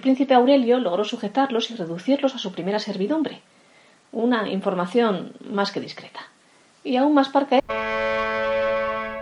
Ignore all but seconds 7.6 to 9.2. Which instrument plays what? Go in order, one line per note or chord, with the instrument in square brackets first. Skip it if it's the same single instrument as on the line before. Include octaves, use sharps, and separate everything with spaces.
[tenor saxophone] A3 [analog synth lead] C#5